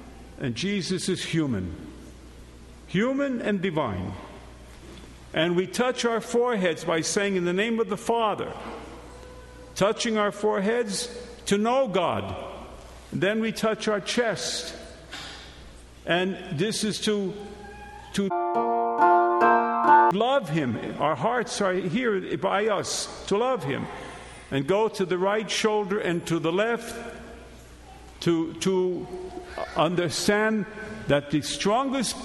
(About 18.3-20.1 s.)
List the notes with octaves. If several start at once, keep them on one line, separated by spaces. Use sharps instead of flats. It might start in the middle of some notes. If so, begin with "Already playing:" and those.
Already playing: D4 F4 D5
A#3
D4 F4
A#3 C5 E5
D4 F4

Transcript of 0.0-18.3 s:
and Jesus is human. Human and divine. And we touch our foreheads by saying, In the name of the Father, touching our foreheads to know God. Then we touch our chest. And this is to, to